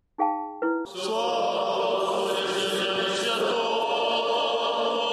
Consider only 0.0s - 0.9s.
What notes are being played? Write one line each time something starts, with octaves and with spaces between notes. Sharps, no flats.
D#4 G#4 F5 G5 A5
E4 B4